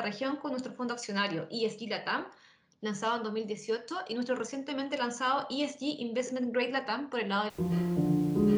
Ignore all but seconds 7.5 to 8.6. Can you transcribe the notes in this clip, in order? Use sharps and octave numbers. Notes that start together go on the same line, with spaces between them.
F3
D3
G#3